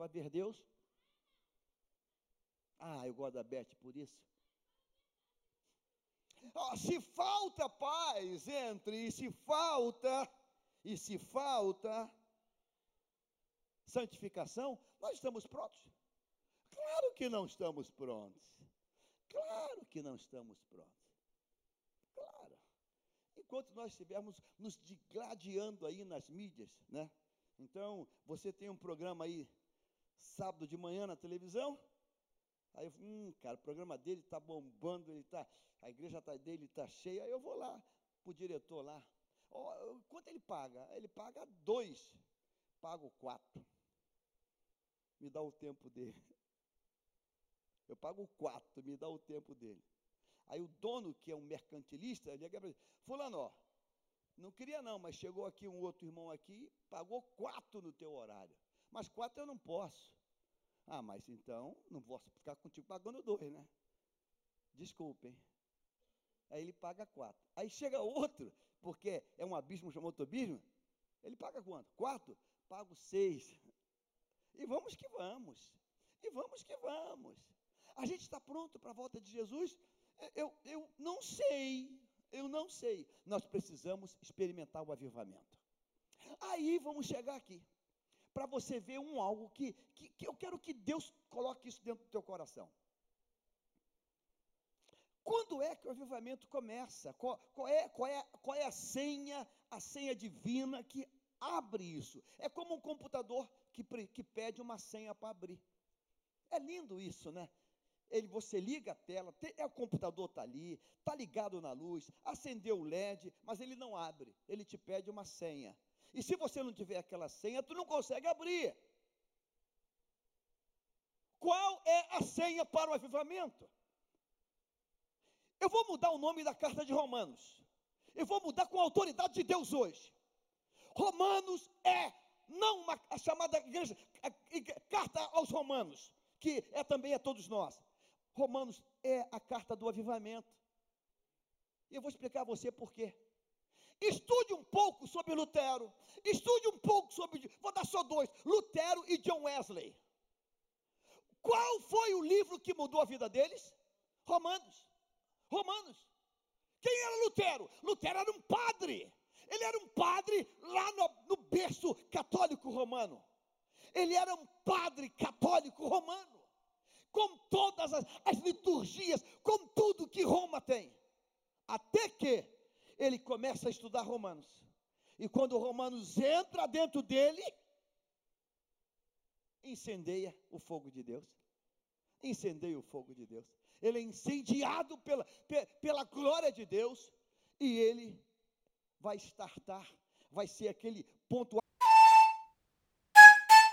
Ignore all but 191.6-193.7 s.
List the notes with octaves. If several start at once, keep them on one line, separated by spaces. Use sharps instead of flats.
B5
A5
G#5
A5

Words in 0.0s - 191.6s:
para ver Deus? Ah, eu gosto da Beth por isso. Oh, se falta paz entre e se falta e se falta santificação, nós estamos prontos? Claro que não estamos prontos. Claro que não estamos prontos. Enquanto nós estivermos nos digladiando aí nas mídias, né? Então, você tem um programa aí sábado de manhã na televisão, Aí eu, hum, cara, o programa dele está bombando, ele tá, a igreja tá, dele está cheia. Aí eu vou lá para o diretor lá. Oh, quanto ele paga? Ele paga dois. Pago quatro. Me dá o tempo dele. Eu pago quatro, me dá o tempo dele. Aí o dono, que é um mercantilista, liga para ele, fulano, ó, não queria não, mas chegou aqui um outro irmão aqui, pagou quatro no teu horário. Mas quatro eu não posso. Ah, mas então não posso ficar contigo pagando dois, né? Desculpem. Aí ele paga quatro. Aí chega outro, porque é um abismo chamado abismo, ele paga quanto? Quatro? Pago seis. E vamos que vamos. E vamos que vamos. A gente está pronto para a volta de Jesus? Eu, eu não sei. Eu não sei. Nós precisamos experimentar o avivamento. Aí vamos chegar aqui. Para você ver um algo que, que, que eu quero que Deus coloque isso dentro do teu coração. Quando é que o avivamento começa? Qual, qual, é, qual, é, qual é a senha, a senha divina que abre isso? É como um computador que, que pede uma senha para abrir. É lindo isso, né? Ele, você liga a tela, tem, é, o computador está ali, está ligado na luz, acendeu o LED, mas ele não abre, ele te pede uma senha. E se você não tiver aquela senha, tu não consegue abrir. Qual é a senha para o avivamento? Eu vou mudar o nome da carta de Romanos. Eu vou mudar com a autoridade de Deus hoje. Romanos é não uma, a chamada igreja, a, a, carta aos Romanos, que é também a todos nós. Romanos é a carta do avivamento. E eu vou explicar a você por quê. Estude um pouco sobre Lutero. Estude um pouco sobre. Vou dar só dois: Lutero e John Wesley. Qual foi o livro que mudou a vida deles? Romanos. Romanos. Quem era Lutero? Lutero era um padre. Ele era um padre lá no, no berço católico romano. Ele era um padre católico romano. Com todas as, as liturgias, com tudo que Roma tem. Até que ele começa a estudar Romanos. E quando Romanos entra dentro dele, incendeia o fogo de Deus. Incendeia o fogo de Deus. Ele é incendiado pela, pela glória de Deus. E ele vai startar, vai ser aquele ponto